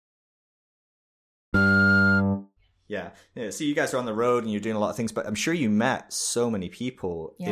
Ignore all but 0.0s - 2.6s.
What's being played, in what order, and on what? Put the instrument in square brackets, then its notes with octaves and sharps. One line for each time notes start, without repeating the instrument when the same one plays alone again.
[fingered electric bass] G2 [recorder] F6